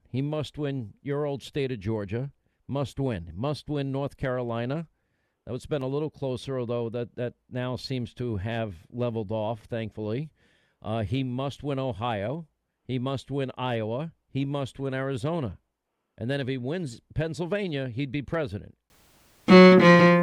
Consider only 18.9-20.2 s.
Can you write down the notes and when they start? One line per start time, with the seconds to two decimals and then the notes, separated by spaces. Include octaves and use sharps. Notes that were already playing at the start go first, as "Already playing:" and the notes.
19.49 F#3
19.81 F3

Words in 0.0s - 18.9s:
He must win your old state of Georgia. Must win. Must win North Carolina. Now, it's been a little closer, although that, that now seems to have leveled off, thankfully. Uh, he must win Ohio. He must win Iowa. He must win Arizona. And then if he wins Pennsylvania, he'd be president.